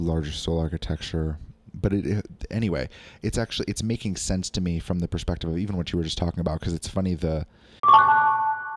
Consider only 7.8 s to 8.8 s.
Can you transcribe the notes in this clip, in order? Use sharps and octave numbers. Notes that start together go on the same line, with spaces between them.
D6
C#6
A5
F#6